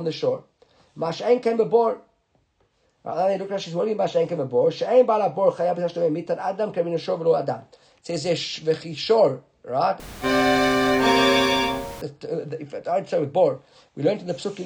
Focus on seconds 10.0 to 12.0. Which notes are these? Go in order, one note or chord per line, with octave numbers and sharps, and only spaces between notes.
C3 D5 F#5
A#3 C#5 D6